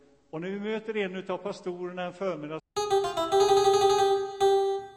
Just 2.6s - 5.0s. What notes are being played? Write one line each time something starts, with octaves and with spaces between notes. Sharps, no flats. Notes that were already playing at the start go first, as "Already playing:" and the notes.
G#4
G4
F4
E4
G4
G#4
G4
G#4
G4
G#4
G4
G#4
G4
G4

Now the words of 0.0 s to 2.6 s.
Och när vi möter en av pastorerna en förmiddag